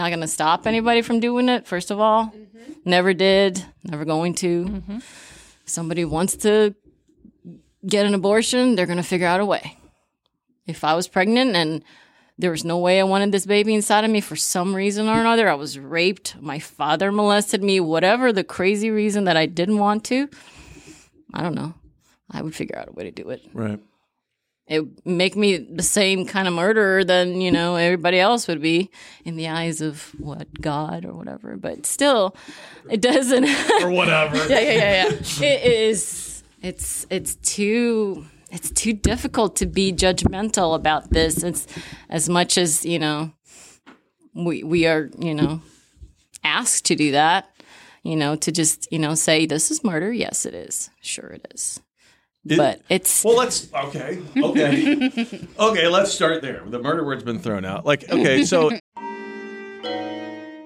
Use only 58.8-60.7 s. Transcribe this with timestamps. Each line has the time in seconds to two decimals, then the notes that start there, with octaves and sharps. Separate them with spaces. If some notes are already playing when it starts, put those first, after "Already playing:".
58.97 C#2 A3 G4 A#5
59.83 A2 D#4 B4 C#5 F#5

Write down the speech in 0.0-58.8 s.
not going to stop anybody from doing it, first of all. Mm-hmm. Never did, never going to mm-hmm. somebody wants to get an abortion, they're going to figure out a way. If I was pregnant and there was no way I wanted this baby inside of me for some reason or another, I was raped, my father molested me, whatever the crazy reason that I didn't want to, I don't know. I would figure out a way to do it. right. It make me the same kind of murderer than, you know, everybody else would be in the eyes of what, God or whatever. But still, it doesn't Or whatever. yeah, yeah, yeah, yeah. It is. It's it's too it's too difficult to be judgmental about this. It's as much as you know we we are you know asked to do that. You know to just you know say this is murder. Yes, it is. Sure, it is. It- but it's Well, let's okay, okay, okay. Let's start there. The murder word's been thrown out. Like, okay, so